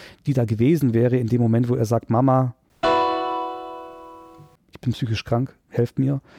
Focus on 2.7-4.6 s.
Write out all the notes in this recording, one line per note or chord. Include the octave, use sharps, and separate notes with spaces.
E4 F#4 B4 D5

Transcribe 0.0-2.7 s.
die da gewesen wäre in dem Moment, wo er sagt, Mama,